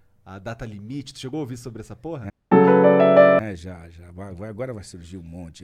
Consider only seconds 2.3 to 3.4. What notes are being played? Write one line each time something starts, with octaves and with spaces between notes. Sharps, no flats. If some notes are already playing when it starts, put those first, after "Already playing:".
C#3 F#3 A3 A4
B4
D5
E5
D5